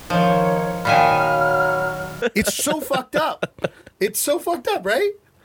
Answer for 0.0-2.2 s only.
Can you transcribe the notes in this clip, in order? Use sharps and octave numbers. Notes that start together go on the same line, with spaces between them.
D#3 F3 C#5
A#2 D#3 F#3 F5 G#5 B5 F6